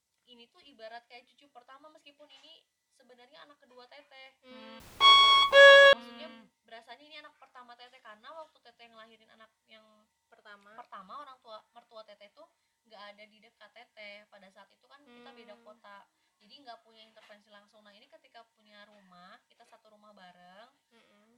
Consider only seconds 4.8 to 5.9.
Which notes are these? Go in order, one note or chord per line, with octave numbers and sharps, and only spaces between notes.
C#6
C#5